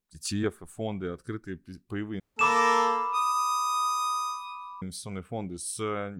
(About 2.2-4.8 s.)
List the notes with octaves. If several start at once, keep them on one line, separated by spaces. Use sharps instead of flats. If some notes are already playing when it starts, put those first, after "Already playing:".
A#3 A4 A#4 B5 D6 E7
D#6